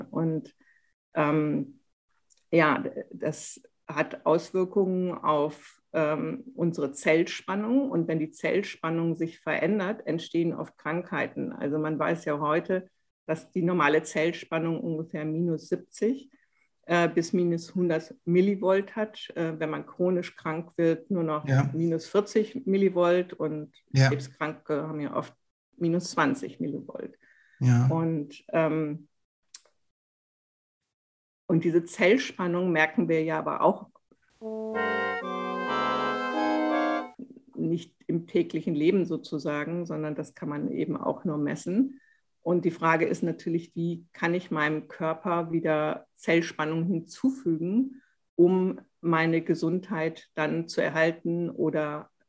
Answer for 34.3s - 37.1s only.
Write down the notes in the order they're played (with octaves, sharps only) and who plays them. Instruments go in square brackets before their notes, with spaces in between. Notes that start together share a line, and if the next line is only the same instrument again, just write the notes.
[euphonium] A3
[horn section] G2 G4 C5 [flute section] A#4 F#5
[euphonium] F#3 [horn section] B3 G#4 C5 [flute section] D6
[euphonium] D2 [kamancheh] G#3 E6 [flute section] A#5 B5 D6
[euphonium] D#4 [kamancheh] A4 F#5 [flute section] G#5
[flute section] C#5 F5 D6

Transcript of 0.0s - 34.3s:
Und ähm, ja, das hat Auswirkungen auf ähm, unsere Zellspannung. Und wenn die Zellspannung sich verändert, entstehen oft Krankheiten. Also man weiß ja heute, dass die normale Zellspannung ungefähr minus 70 äh, bis minus 100 Millivolt hat. Äh, wenn man chronisch krank wird, nur noch ja. minus 40 Millivolt und ja. Krebskranke haben ja oft minus 20 Millivolt. Ja. Und, ähm, und diese Zellspannung merken wir ja aber auch